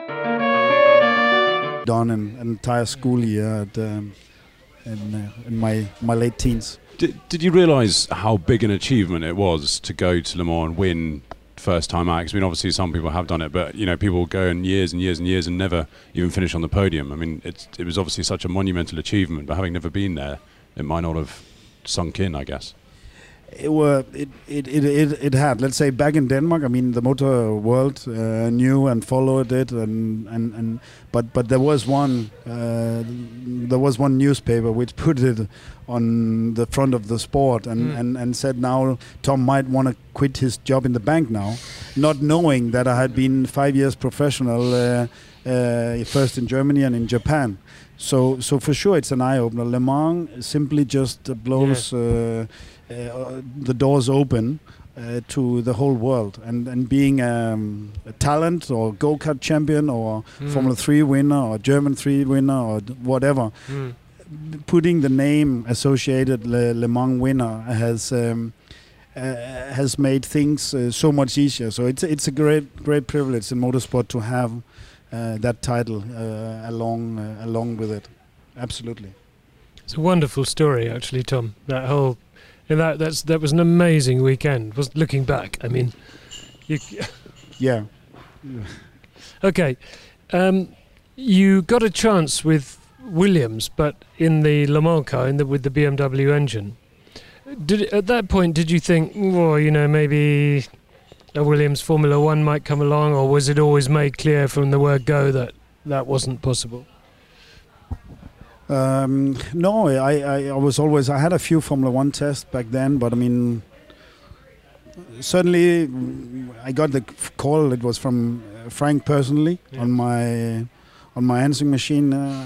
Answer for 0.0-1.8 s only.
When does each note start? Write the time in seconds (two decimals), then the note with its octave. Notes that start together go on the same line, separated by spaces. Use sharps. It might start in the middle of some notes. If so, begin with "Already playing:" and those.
Already playing: E4
0.08 D3 A#4
0.24 A#3
0.39 A#3 C#5
0.54 B2
0.70 D4
0.85 B2
1.01 A#3 D5
1.16 A#3
1.32 F#4
1.46 E3
1.62 D3